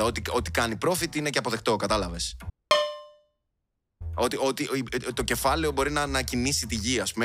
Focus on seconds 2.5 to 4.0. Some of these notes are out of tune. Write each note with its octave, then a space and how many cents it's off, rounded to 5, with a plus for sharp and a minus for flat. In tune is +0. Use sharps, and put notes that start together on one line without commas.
D5 +25 C6 +5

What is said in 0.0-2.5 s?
Ό,τι, ό,τι κάνει profit είναι και αποδεκτό, κατάλαβες.